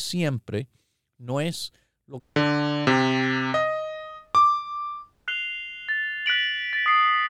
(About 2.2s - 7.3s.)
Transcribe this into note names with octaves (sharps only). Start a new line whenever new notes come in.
D3
C3
D#5
D6
F#6 C7 F7 G7
A6
F#6 B6 D7 F#7
A6 B6
D#6 C7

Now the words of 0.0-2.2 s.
siempre no es lo